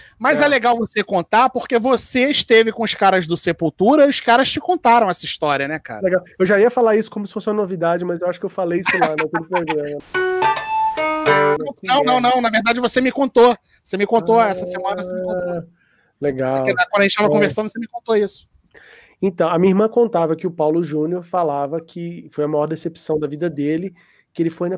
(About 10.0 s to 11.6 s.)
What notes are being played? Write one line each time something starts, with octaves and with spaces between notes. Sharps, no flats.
F#4
G4 A5
A5
D#4
D3 G3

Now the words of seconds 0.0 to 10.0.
Mas é. É. legal você contar, porque você esteve com os caras do Sepultura e os caras te contaram essa história, né, cara? Legal. Eu já ia falar isso como se fosse uma novidade, mas eu acho que eu falei isso lá naquele programa.